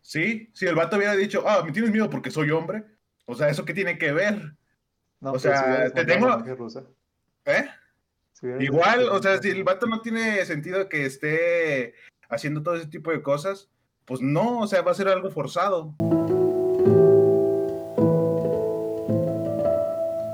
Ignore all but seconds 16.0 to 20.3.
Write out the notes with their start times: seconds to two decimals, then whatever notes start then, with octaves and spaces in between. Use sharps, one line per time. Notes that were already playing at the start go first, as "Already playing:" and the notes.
Already playing: A2 E3
16.11 E4
16.30 F#4
16.79 F#4
16.85 A2 E3 G4
17.98 A2 E3 B4
18.45 B4
18.53 A4
19.08 A2 E3 C5
19.27 E5
19.46 D5
19.59 D5
19.65 E5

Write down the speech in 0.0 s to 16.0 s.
Sí, si el vato hubiera dicho, ah, ¿me tienes miedo porque soy hombre? O sea, ¿eso qué tiene que ver? No, O si sea, te tengo- rusa. ¿Eh? Si Igual, o sea, si el vato no tiene sentido que esté haciendo todo ese tipo de cosas, pues no, o sea, va a ser algo forzado.